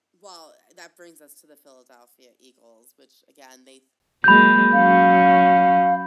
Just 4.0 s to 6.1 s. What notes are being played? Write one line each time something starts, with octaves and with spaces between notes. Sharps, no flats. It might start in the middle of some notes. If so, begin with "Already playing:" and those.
F#3 G#3 A#3 B5 G6
F#3 C#4 F5